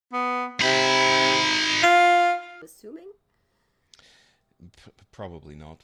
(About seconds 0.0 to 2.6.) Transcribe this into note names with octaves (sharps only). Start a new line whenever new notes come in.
B3
C3 D#4 B5
F4